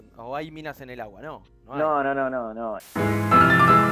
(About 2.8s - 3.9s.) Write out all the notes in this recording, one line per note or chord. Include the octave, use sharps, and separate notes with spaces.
G#2 E3 G#3
F2 C3 E3 E6
F6
A6
D6
E3 G#3 E6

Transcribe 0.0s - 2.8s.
o hay minas en el agua, no. No, no, no, no, no, no.